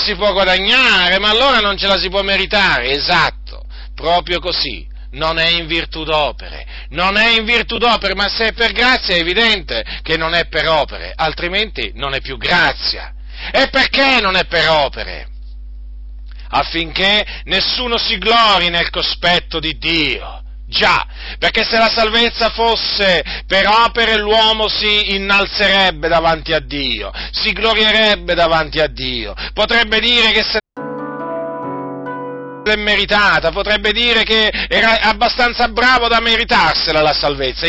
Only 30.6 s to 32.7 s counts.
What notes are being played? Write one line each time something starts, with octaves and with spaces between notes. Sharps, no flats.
D3 A3 B3 C#4
D4
E4
C#3 F#3 C#4 F#4 A4
B4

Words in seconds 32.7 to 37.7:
l'è meritata, potrebbe dire che era abbastanza bravo da meritarsela la salvezza,